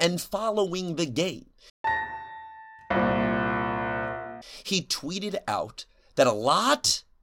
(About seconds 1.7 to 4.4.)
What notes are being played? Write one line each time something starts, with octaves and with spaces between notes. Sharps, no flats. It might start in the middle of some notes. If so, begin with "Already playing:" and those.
A5 A#6
C2 A#2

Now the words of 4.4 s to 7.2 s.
he tweeted out that a lot,